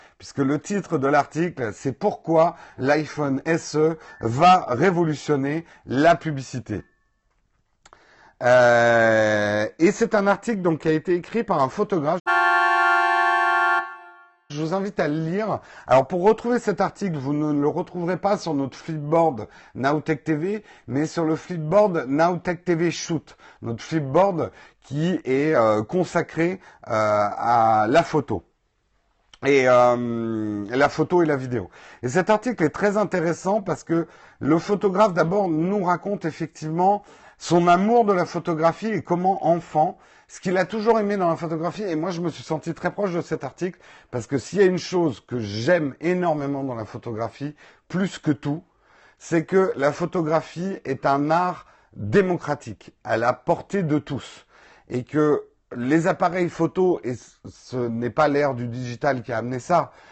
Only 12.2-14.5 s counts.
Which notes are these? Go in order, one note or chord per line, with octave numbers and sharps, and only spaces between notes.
F4 F#4 G5 A5 F6